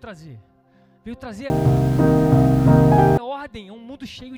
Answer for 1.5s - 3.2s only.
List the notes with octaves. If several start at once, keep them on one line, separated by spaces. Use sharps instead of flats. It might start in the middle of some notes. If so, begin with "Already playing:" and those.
Already playing: C2 C3 D#3 A#3 D#4 G4 G5
C2
C3 D#3 A#3 D#4
C2
C3 D#3 A#3 D#4
G#5
G4 G5